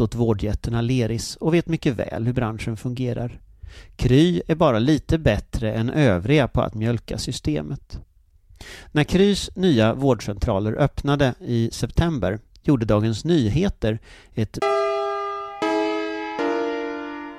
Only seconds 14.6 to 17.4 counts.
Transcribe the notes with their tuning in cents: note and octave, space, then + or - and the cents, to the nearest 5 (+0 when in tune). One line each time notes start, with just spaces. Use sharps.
G4 +45 E5 +0
E4 -30 G#4 +30
D4 +0 F4 -40 A#4 -10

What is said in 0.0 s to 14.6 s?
åt vårdjätten Aleris och vet mycket väl hur branschen fungerar. Kry är bara lite bättre än övriga på att mjölka systemet. När Krys nya vårdcentraler öppnade i september gjorde Dagens Nyheter ett